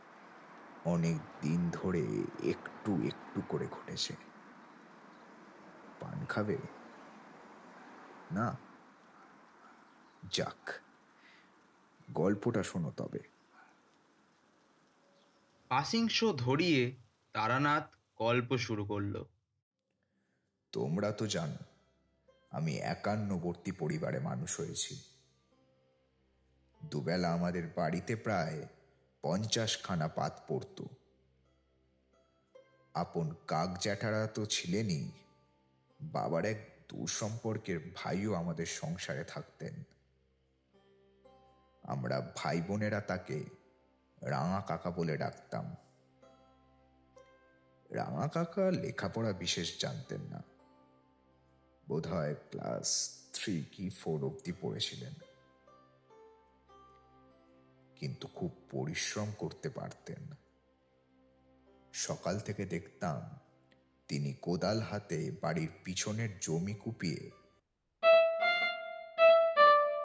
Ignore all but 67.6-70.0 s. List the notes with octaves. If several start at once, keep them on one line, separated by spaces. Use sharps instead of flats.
E5
F5
E5
D5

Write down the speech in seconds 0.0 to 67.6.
অনেক দিন ধরে একটু একটু করে ঘটেছে। পান খাবে? না। যাক, গল্পটা শোনো তবে। পাসিং শো ধরিয়ে তারানাথ গল্প শুরু করল। তোমরা তো জানো, আমি একান্নবর্তী পরিবারে মানুষ হয়েছি। দুবেলা আমাদের বাড়িতে প্রায় পঞ্চাশখানা পাত পড়ত। আপন কাক জ্যাঠারা তো ছিলেনই, বাবার এক দূর সম্পর্কের ভাইও আমাদের সংসারে থাকতেন। আমরা ভাই বোনেরা তাকে রাঙা কাকা বলে ডাকতাম। রাঙা কাকা লেখাপড়া বিশেষ জানতেন না। বোধ হয় ক্লাস থ্রি কি ফোর অব্দি পড়েছিলেন। কিন্তু খুব পরিশ্রম করতে পারতেন। সকাল থেকে দেখতাম তিনি কোদাল হাতে বাড়ির পিছনের জমি কুপিয়ে